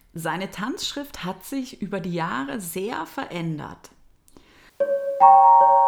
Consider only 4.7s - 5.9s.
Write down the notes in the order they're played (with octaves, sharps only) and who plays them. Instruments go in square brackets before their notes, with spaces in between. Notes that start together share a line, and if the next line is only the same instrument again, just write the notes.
[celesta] C#5
G5 A#5 C#6
C#5